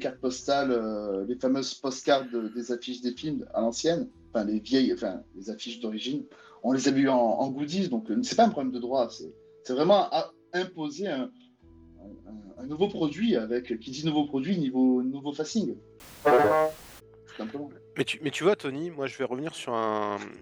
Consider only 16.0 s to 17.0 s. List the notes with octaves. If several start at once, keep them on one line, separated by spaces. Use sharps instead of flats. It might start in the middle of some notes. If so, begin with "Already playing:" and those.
D3
B2
D3
G#2
D#3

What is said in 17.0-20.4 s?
tout simplement. Mais tu, mais tu vois, Tony, moi je vais revenir sur un,